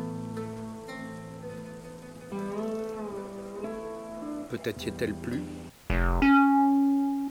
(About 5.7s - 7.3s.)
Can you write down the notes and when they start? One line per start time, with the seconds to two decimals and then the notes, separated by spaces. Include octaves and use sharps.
5.90 F1
6.22 C#4